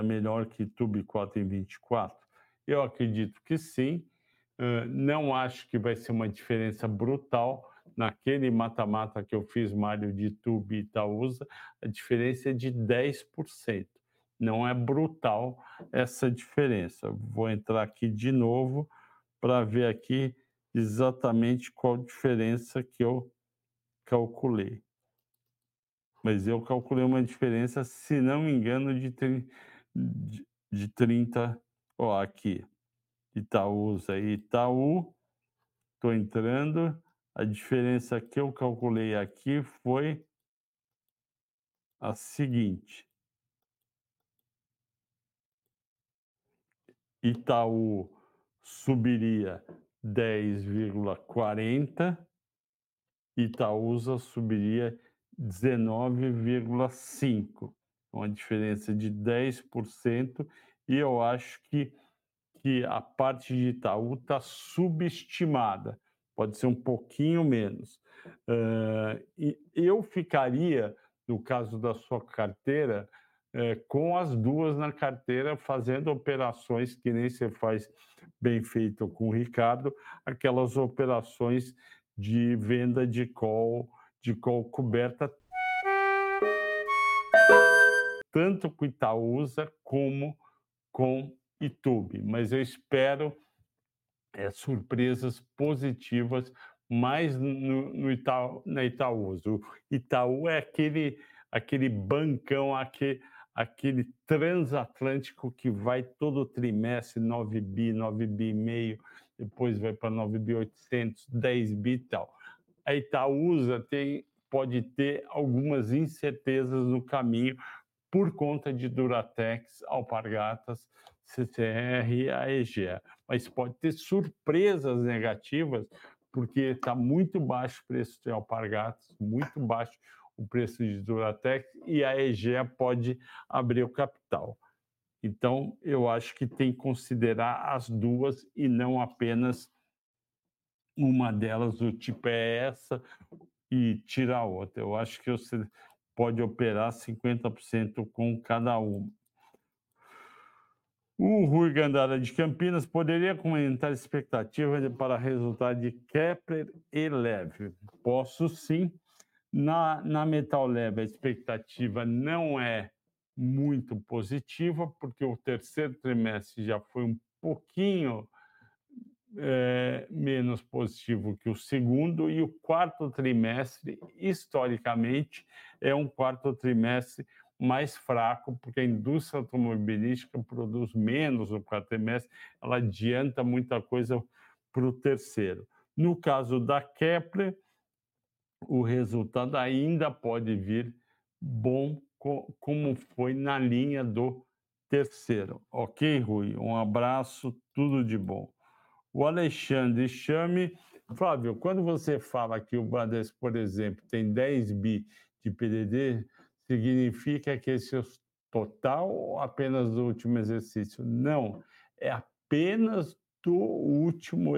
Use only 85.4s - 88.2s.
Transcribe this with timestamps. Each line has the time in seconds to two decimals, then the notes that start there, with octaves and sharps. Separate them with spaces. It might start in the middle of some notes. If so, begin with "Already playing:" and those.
85.53 F#5
85.84 G4
86.42 G#4 D#5
86.87 C#6
87.34 E5 G6
87.49 G#4 B4 B5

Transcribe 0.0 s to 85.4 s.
melhor que Tube 4 em 24? Eu acredito que sim. Não acho que vai ser uma diferença brutal, naquele mata-mata que eu fiz, Mário de Tube e Itaúsa, a diferença é de 10%. Não é brutal essa diferença. Vou entrar aqui de novo para ver aqui exatamente qual diferença que eu calculei. Mas eu calculei uma diferença, se não me engano, de, de, de 30. Ó, aqui. Itaúsa e Itaú. Estou entrando. A diferença que eu calculei aqui foi a seguinte. Itaú subiria 10,40, Itaúsa subiria 19,5, uma diferença de 10%, e eu acho que, que a parte de Itaú está subestimada, pode ser um pouquinho menos. Uh, eu ficaria, no caso da sua carteira, é, com as duas na carteira, fazendo operações que nem você faz bem feito com o Ricardo, aquelas operações de venda de call, de call coberta,